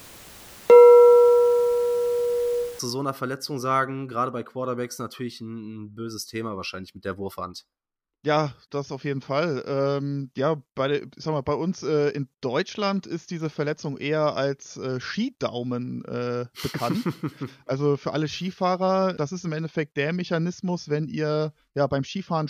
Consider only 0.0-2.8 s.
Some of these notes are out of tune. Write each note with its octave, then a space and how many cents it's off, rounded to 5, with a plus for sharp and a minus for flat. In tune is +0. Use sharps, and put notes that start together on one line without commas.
B4 -45